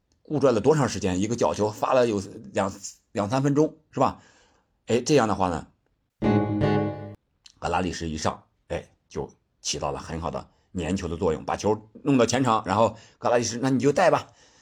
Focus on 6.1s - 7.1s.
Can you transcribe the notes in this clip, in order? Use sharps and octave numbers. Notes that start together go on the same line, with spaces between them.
A2 D3 G#3 D4 F#4
G#2
G#2
D3 G#3 D4 F#4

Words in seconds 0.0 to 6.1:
顾转了多长时间？一个角球发了有两两三分钟，是吧？哎，这样的话呢，